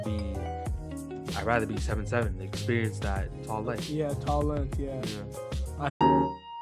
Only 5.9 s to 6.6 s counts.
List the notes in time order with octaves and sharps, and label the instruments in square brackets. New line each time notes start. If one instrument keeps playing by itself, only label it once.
[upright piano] D#2 C#3 F#3 C#4 A#5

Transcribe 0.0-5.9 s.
be I rather be seven seven, experience that tall length. Yeah, tall length. Yeah, Yeah. I